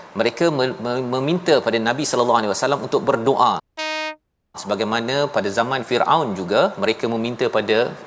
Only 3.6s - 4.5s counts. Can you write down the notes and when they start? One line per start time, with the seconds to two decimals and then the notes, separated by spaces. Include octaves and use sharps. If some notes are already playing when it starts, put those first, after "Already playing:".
3.78 D#4